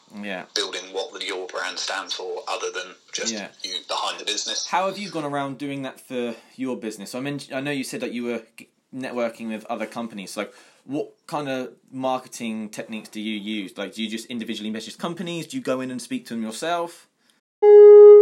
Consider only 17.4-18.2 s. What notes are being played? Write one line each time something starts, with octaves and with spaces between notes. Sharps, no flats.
G#4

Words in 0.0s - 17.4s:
Yeah. building what your brand stands for, other than just Yeah. you behind the business. How have you gone around doing that for your business? I mean, I know you said that you were networking with other companies. Like, what kind of marketing techniques do you use? Like, do you just individually message companies? Do you go in and speak to them yourself?